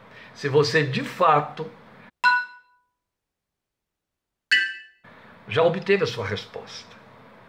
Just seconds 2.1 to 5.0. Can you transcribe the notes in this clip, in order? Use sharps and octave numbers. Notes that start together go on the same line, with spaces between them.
B5 F#6
G6 A6 B6 E7 F#7